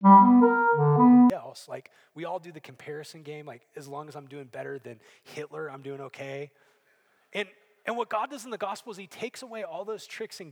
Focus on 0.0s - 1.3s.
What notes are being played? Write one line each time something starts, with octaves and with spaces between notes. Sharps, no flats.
G3
B3
A#4
D3
B3